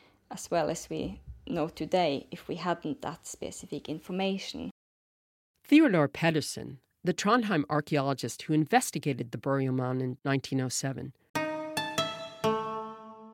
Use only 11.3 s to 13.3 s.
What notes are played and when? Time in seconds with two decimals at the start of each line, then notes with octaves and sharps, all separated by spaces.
11.35 D#4
11.77 A5
11.98 E5
12.44 A3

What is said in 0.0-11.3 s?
as well as we know today if we hadn't that specific information. Theodor Petersen, the Trondheim archaeologist who investigated the burial mound in 1907,